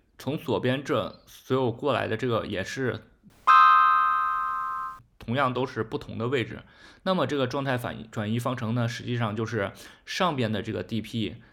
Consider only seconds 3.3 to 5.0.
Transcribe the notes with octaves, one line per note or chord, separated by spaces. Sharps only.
C6 D#6 E6 G6